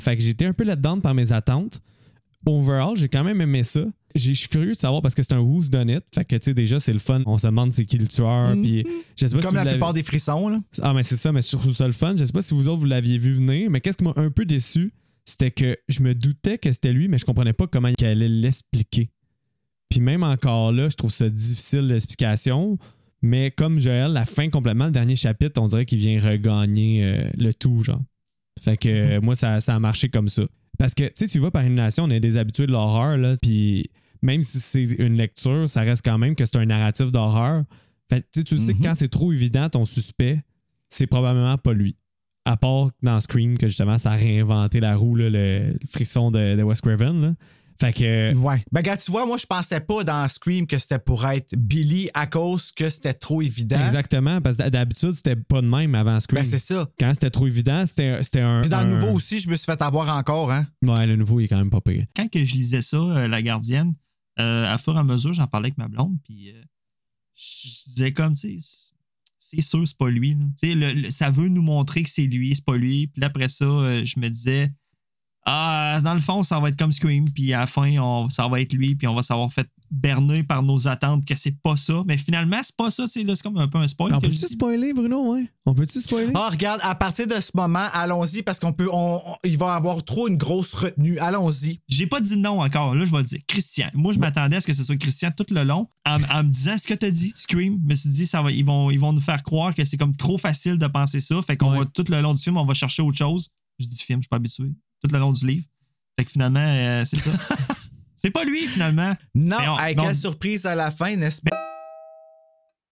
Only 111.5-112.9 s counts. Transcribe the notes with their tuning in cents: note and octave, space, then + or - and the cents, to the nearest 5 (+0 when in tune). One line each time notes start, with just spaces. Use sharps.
E5 -45 G5 +10